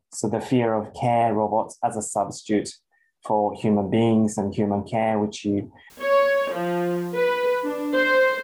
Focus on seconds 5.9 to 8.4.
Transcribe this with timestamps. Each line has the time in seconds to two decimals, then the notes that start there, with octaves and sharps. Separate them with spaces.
6.02 C#5
6.53 F3
7.15 B4
7.64 D4
7.94 C5